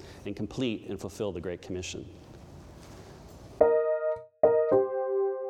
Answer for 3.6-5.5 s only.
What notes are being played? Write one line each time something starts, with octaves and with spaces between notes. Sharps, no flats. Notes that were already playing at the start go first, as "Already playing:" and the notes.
A#4 D#5
A#4 D#5
G4 C5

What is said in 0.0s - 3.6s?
and complete and fulfill the Great Commission?